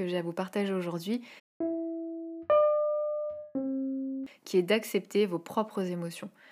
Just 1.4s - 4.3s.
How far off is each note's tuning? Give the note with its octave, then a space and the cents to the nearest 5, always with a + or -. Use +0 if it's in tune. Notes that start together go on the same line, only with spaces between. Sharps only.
E4 +5
D5 +35
C4 +35